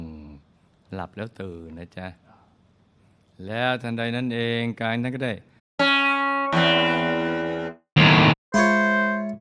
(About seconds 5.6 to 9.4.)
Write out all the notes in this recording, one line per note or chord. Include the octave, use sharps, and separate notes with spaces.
C#4
E2 B3 C4
D#2 A2
G#3 E4 F4 C5 C#5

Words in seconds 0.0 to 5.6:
หลับแล้วตื่นนะจ๊ะแล้วทันใดนั้นเองกายนั้นก็ได้